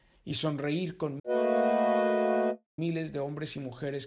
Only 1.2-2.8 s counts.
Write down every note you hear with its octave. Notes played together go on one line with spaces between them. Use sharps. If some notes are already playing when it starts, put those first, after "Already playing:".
A3 A#3 F#4 B4 D#5